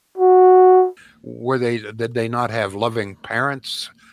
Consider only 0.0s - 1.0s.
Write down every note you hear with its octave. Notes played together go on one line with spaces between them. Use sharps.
F#4